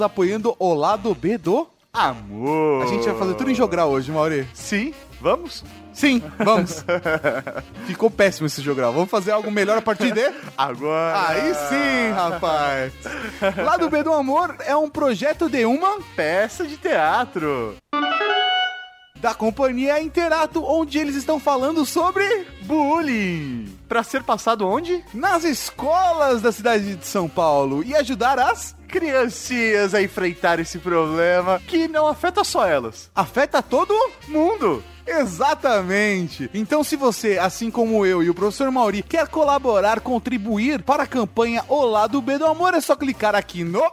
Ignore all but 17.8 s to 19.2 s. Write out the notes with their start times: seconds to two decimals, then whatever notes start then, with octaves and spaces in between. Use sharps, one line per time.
17.93 D4
18.02 F#5
18.11 E5
18.20 G#4
18.30 F#5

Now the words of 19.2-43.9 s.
da companhia Interato, onde eles estão falando sobre Bullying. Pra ser passado onde? nas escolas da cidade de São Paulo e ajudar as Criancinhas a enfrentar esse problema que não afeta só elas. afeta todo Mundo. Exatamente! Então, se você, assim como eu e o professor Mauri, quer colaborar, contribuir para a campanha O Lado B do Amor, é só clicar aqui no.